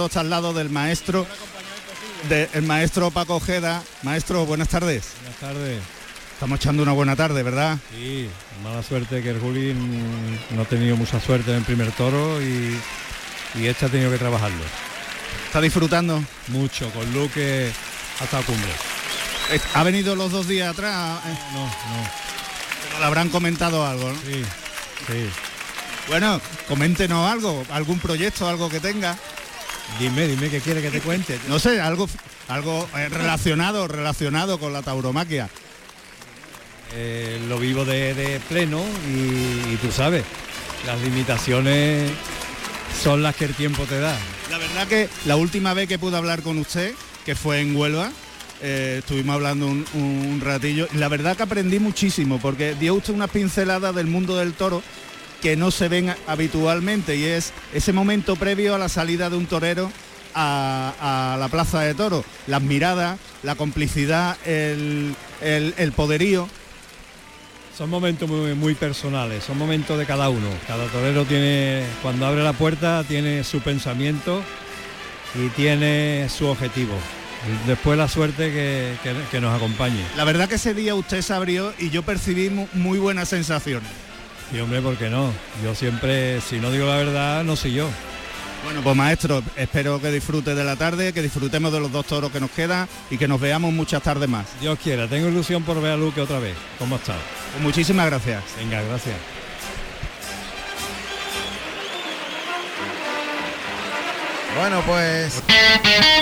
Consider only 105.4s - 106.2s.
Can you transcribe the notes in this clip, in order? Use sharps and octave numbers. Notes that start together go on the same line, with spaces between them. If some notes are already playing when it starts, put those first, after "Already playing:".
A3
G#3
D#4